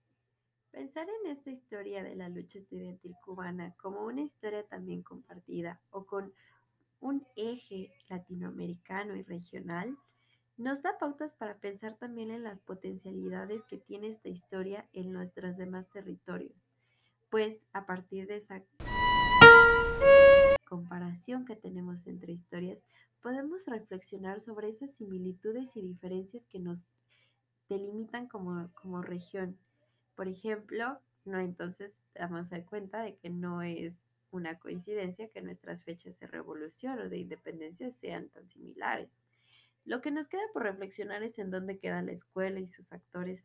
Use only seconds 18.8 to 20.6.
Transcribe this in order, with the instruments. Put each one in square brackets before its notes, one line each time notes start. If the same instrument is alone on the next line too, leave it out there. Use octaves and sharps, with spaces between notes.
[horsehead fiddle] B5
[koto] A#4
[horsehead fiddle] C#5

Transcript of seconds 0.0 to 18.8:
Pensar en esta historia de la lucha estudiantil cubana como una historia también compartida o con un eje latinoamericano y regional nos da pautas para pensar también en las potencialidades que tiene esta historia en nuestros demás territorios, pues a partir de esa